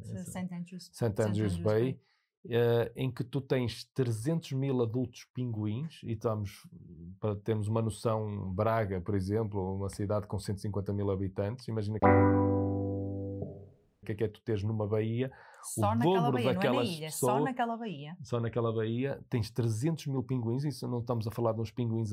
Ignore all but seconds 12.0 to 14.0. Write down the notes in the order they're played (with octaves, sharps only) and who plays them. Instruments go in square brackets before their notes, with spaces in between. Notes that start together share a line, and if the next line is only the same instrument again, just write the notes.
[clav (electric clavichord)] G2 G3 B3 F#4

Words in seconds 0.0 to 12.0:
St. Andrews. St. Andrews Bay, eh, em que tu tens 300 mil adultos pinguins, e estamos, para termos uma noção, Braga, por exemplo, uma cidade com 150 mil habitantes, imagina o